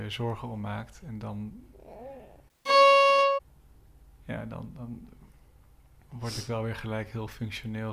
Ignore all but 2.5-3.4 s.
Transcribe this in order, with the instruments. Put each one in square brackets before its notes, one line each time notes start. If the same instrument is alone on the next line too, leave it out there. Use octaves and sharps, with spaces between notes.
[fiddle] C#5